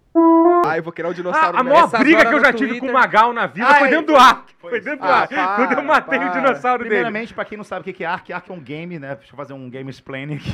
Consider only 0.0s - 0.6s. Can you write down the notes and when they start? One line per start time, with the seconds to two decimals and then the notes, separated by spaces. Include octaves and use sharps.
0.15 E4
0.45 F4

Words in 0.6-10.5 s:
Ai, vou criar um dinossauro Ah, a maior briga que eu já tive Twitter- com o Magal na vida Ah, foi é, dentro do Ark. Foi dentro do Ah, Ark. para, Quando eu matei o para. dinossauro dele. Primeiramente, pra quem não sabe o que que é Ark, Ark é um game, né? Deixa eu fazer um game explaining aqui.